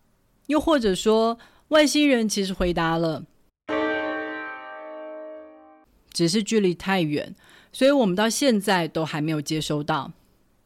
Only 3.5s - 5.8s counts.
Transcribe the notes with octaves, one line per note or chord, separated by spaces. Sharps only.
C4 D#4 G4 A4 C#5